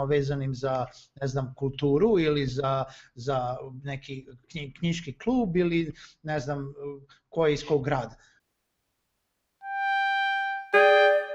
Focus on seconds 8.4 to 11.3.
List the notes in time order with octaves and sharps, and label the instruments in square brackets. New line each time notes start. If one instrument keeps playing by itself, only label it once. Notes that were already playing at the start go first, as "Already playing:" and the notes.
[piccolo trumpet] G5
[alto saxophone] G#4 [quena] D5 [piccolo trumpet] G5